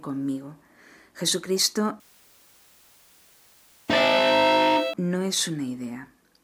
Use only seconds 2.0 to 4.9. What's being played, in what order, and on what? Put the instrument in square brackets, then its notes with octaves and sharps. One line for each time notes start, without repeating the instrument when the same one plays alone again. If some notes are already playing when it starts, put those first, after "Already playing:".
[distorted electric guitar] D#4 A5 [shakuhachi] C5 [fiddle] E5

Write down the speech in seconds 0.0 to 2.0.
conmigo. Jesucristo